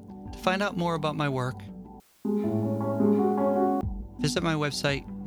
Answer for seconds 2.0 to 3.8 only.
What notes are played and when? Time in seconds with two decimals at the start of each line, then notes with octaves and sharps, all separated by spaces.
2.25 G#3
2.43 A2
2.63 C#4
2.81 C#4
3.00 G#3
3.19 F#4
3.38 C#4
3.56 F#4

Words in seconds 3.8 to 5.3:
visit my website,